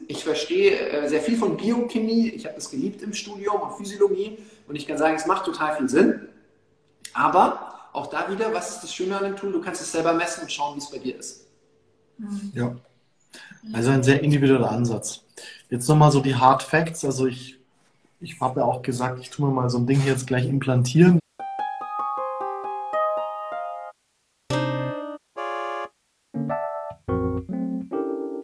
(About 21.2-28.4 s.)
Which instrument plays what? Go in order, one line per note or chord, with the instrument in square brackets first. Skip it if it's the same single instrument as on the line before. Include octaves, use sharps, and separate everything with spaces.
[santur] G5
G#5
D#6
C#6
C5
G4
G#5
D#5
A#5
F5
[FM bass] C3 [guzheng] D4 D#4 [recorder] C5
[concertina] F4 G#4 C#5 D5
[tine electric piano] D3 A#3 C#4
D5 E5 F#5 A5 E6
A1 F2 C4 F#4 A#4 C#6
F#3 A3 C4
C#4 D4 E4 G4 A4 A#4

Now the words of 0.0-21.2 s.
Ich verstehe äh, sehr viel von Biochemie. Ich habe das geliebt im Studium und Physiologie. Und ich kann sagen, es macht total viel Sinn. Aber auch da wieder, was ist das Schöne an dem Tool? Du kannst es selber messen und schauen, wie es bei dir ist. Ja. Also ein sehr individueller Ansatz. Jetzt nochmal so die Hard Facts. Also ich, ich habe ja auch gesagt, ich tue mir mal so ein Ding hier jetzt gleich implantieren.